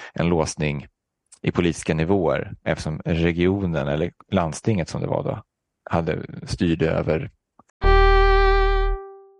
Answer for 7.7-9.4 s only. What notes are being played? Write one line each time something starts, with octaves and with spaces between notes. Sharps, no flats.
D#1 G4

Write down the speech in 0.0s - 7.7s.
en låsning i politiska nivåer eftersom regionen eller landstinget som det var då hade styrde över